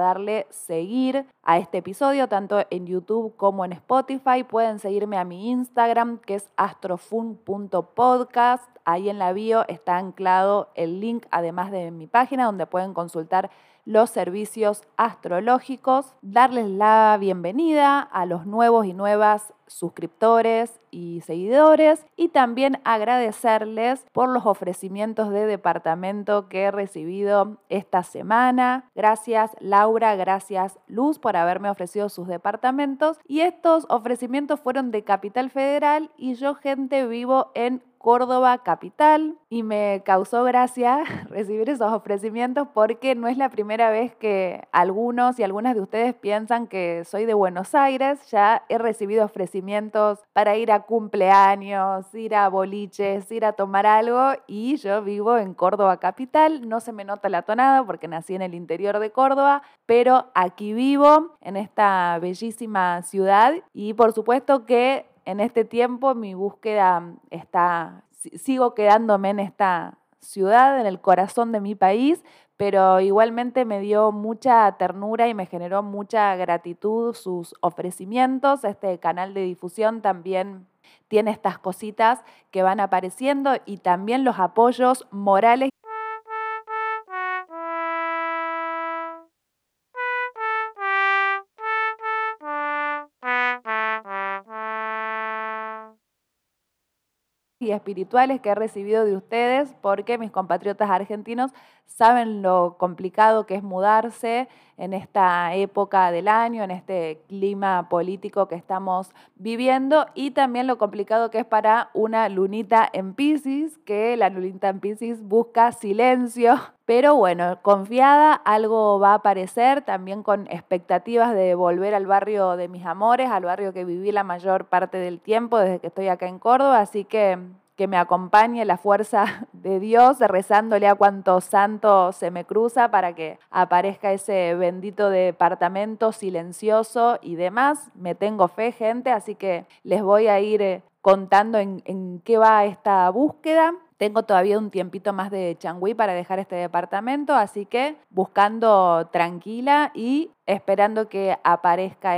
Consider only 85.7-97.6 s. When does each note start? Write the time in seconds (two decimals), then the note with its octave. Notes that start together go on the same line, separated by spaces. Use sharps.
85.86 A4
86.28 A4
86.68 A4
87.10 F#4
87.51 E4
89.97 B4
90.38 A4
90.79 G4
91.61 A4
92.01 A4
92.43 D4
93.24 B3
93.67 A3
94.07 G3
94.48 A3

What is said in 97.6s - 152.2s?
y espirituales que he recibido de ustedes, porque mis compatriotas argentinos saben lo complicado que es mudarse en esta época del año, en este clima político que estamos viviendo. Y también lo complicado que es para una lunita en Pisces, que la lunita en Pisces busca silencio, pero bueno, confiada, algo va a aparecer, también con expectativas de volver al barrio de mis amores, al barrio que viví la mayor parte del tiempo desde que estoy acá en Córdoba, así que que me acompañe la fuerza de Dios, rezándole a cuanto santo se me cruza para que aparezca ese bendito departamento silencioso y demás. Me tengo fe, gente, así que les voy a ir eh, contando en, en qué va esta búsqueda. Tengo todavía un tiempito más de changüí para dejar este departamento, así que buscando tranquila y esperando que aparezca